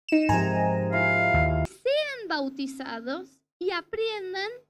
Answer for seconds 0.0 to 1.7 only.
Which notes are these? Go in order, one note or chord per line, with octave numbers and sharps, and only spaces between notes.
D#4 E7
G#2 C3 F3 G#3 A#4 G#5 A#5
E4 F4 E5 F5
D#2